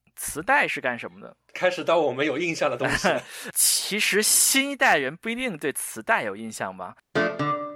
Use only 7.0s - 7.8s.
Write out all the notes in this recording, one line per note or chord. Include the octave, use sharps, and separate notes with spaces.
F3 A3 D4
D3